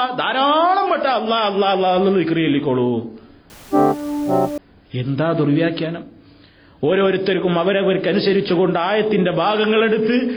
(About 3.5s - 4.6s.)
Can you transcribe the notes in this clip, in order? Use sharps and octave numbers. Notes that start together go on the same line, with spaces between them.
D3 A3 C4 D4 G4
C3 F#3 C4